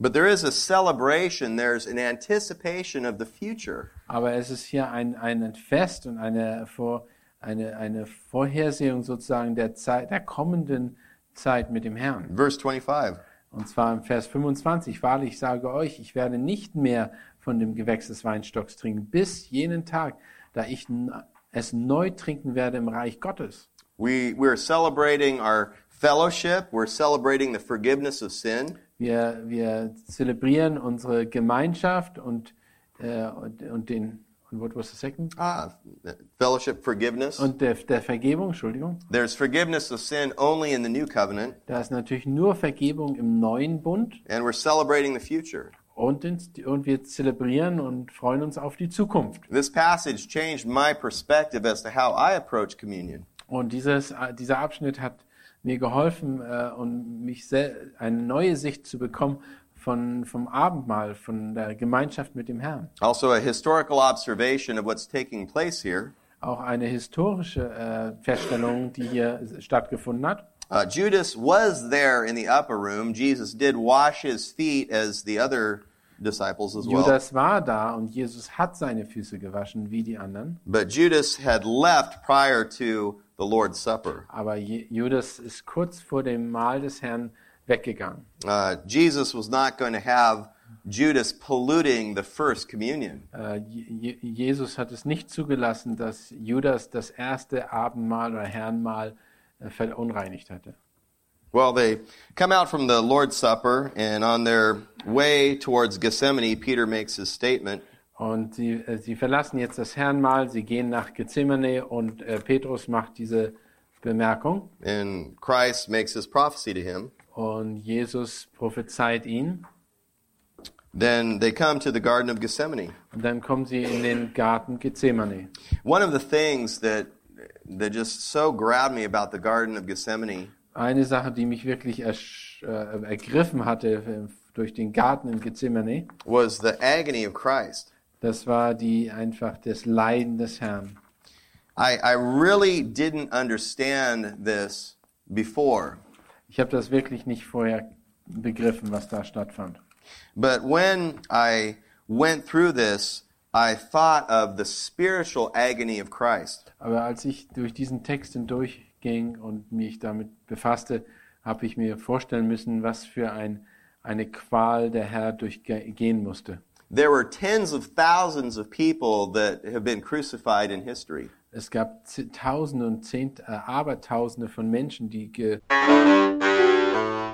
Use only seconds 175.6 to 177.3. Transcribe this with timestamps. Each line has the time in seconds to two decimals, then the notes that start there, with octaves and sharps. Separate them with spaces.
175.70 C#3
175.81 G2
175.87 A2 D4
176.05 G2
176.40 G2
176.58 F#4
176.93 A2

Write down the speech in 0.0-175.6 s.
but there is a celebration, there's an anticipation of the future. Aber es ist hier ein, ein Fest und eine, Vor, eine, eine Vorhersehung sozusagen der Zeit, der kommenden Zeit mit dem Herrn. Verse 25. Und zwar im Vers 25. Wahrlich, ich sage euch, ich werde nicht mehr von dem Gewächs des Weinstocks trinken, bis jenen Tag, da ich es neu trinken werde im Reich Gottes. We, we're celebrating our fellowship, we're celebrating the forgiveness of sin, Wir, wir zelebrieren unsere Gemeinschaft und, äh, und, und den, und what was the second? ah, fellowship, forgiveness. Und der, der Vergebung, Entschuldigung. There's forgiveness of sin only in the new covenant, Da ist natürlich nur Vergebung im neuen Bund and we're celebrating the future. und, in, und wir zelebrieren und freuen uns auf die Zukunft. This passage changed my perspective as to how I approach communion. Und dieses, dieser Abschnitt hat mir geholfen, äh, und mich eine neue Sicht zu bekommen von, vom Abendmahl, von der Gemeinschaft mit dem Herrn. Also, a historical observation of what's taking place here. Auch eine historische äh, Feststellung, die hier stattgefunden hat. Uh, Judas was there in the upper room. Jesus did wash his feet as the other disciples as well. Judas war da und Jesus hat seine Füße gewaschen wie die anderen. But Judas had left prior to the Lord's Supper. Aber Judas ist kurz vor dem Mahl des Herrn weggegangen. Uh, Jesus was not going to have Judas polluting the first communion. Je- Jesus hat es nicht zugelassen, dass Judas das erste Abendmahl oder Herrenmahl äh, verunreinigt hatte. Well, they come out from the Lord's Supper, and on their way towards Gethsemane, Peter makes his statement. Und sie, äh, sie verlassen jetzt das Herrenmahl, sie gehen nach Gethsemane und äh, Petrus macht diese Bemerkung And Christ makes his prophecy to him. Und Jesus prophezeit ihn. Then they come to the Garden of Gethsemane. Und dann kommen sie in den Garten Gethsemane. One of the things that that just so grabbed me about the Garden of Gethsemane Eine Sache, die mich wirklich äh, ergriffen hatte äh, durch den Garten in Gethsemane, was the agony of Christ. das war die einfach das Leiden des Herrn. I, I really didn't understand this before. Ich habe das wirklich nicht vorher begriffen, was da stattfand. But when I went through this, I thought of the spiritual agony of Christ. Aber als ich durch diesen Text hindurchging und mich damit befasste, habe ich mir vorstellen müssen, was für ein, eine Qual der Herr durchgehen musste. There were tens of thousands of people that have been crucified in history. Es gab Tausende und Zehnt, äh, Abertausende von Menschen, die